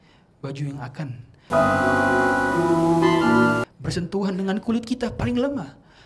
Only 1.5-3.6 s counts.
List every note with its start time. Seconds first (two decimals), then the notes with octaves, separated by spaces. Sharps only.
1.51 G1 C4 C#4 B4 E5 D#6
1.81 F#4
2.53 E3 F4
3.02 F#4 A5 B5 C6
3.21 A#2 D4 F6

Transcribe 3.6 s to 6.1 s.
bersentuhan dengan kulit kita paling lemah,